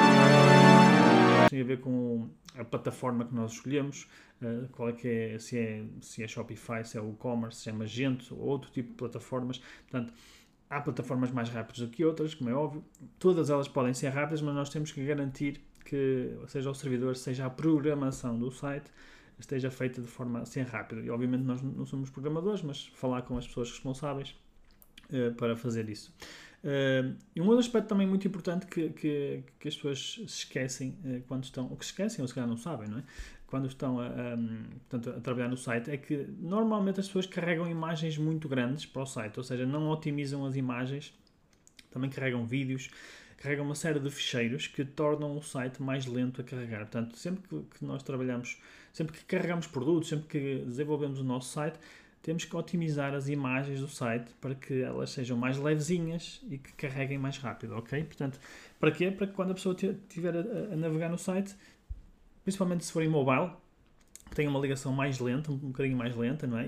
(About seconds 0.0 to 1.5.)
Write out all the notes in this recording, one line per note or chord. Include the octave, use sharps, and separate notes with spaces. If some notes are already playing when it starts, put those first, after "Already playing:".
Already playing: C#3 F#3 A3 D4 A5
B2 F#3 A#3 D#4 G5
C#6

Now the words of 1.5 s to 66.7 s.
tem a ver com a plataforma que nós escolhemos, uh, qual é que é, se é, se é Shopify, se é o e-commerce, se é Magento ou outro tipo de plataformas. Portanto, há plataformas mais rápidas do que outras, como é óbvio, todas elas podem ser rápidas, mas nós temos que garantir que, seja o servidor, seja a programação do site, esteja feita de forma assim rápida. E obviamente nós não somos programadores, mas falar com as pessoas responsáveis para fazer isso. Uh, e um outro aspecto também muito importante que, que, que as pessoas se esquecem uh, quando estão, ou que se esquecem ou se calhar não sabem, não é? Quando estão a, um, portanto, a trabalhar no site, é que normalmente as pessoas carregam imagens muito grandes para o site, ou seja, não otimizam as imagens, também carregam vídeos, carregam uma série de ficheiros que tornam o site mais lento a carregar. Portanto, sempre que, nós trabalhamos, sempre que carregamos produtos, sempre que desenvolvemos o nosso site, temos que otimizar as imagens do site para que elas sejam mais levezinhas e que carreguem mais rápido, ok? Portanto, para quê? Para que quando a pessoa estiver a, a, navegar no site, principalmente se for em mobile, tenha uma ligação mais lenta, um bocadinho mais lenta, não é?